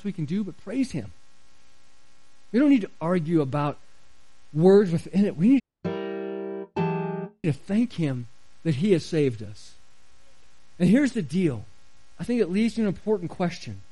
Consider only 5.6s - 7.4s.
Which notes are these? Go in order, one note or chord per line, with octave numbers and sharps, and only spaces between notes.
G3 E4 A#4
E3 F#3 G#3 G4 A5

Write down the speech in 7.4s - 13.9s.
to thank Him that He has saved us. And here's the deal. I think it leads to an important question.